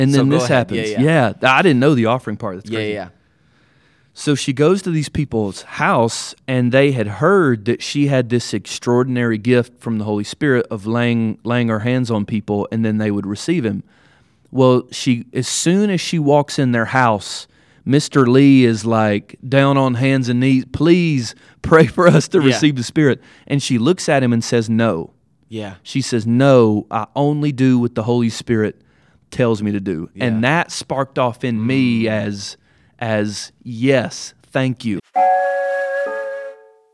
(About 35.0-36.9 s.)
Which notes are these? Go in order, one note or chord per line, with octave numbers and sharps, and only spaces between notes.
C#5 F#5 G#5 A5
A4 A5